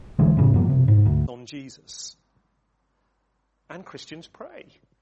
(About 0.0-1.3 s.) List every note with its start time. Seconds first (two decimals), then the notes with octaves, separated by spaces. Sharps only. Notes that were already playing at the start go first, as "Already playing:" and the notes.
0.19 B1 D3 E3 G#3
0.37 F2 A2 C#3
0.54 G2 B2 F3 A#3
0.69 C3
0.88 G#2
1.06 D2